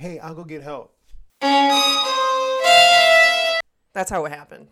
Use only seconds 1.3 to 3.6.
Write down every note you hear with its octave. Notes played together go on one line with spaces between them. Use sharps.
C#4
D#6
C5
E5 F5
E5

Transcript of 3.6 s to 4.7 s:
That's how it happened.